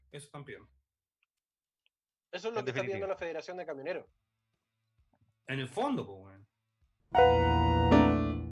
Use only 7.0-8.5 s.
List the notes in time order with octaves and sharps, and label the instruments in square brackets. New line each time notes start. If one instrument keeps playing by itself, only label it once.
[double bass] A#1 E2 [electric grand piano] B4 F5 F#5 [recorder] A#5
[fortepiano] A3 D4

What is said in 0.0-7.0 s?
Eso están pidiendo. Eso es lo En que está pidiendo la Federación de Camioneros. En el fondo, pues, bueno.